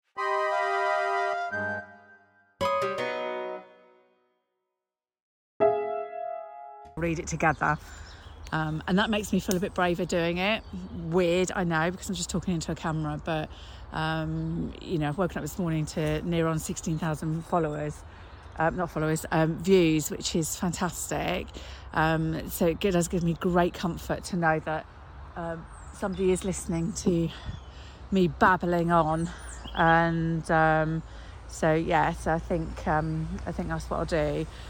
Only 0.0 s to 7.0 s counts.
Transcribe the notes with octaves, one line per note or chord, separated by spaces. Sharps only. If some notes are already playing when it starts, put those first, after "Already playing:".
G4 D#5 B5 C6
F5
G2 G#3 G6
C#5 B5 C6 D#6
G3
F#3 B3 D#4
G#4 E5 F5